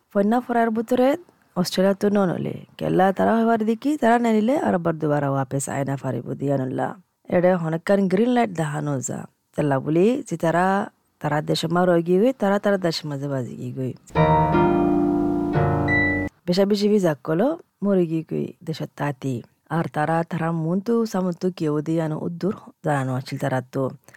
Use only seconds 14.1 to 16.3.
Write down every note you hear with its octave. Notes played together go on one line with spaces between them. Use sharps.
A1 D#2 D#3 A#5 B5 D7
G3 B3 D4 F4
F#2 A#2 D3 F#4
B6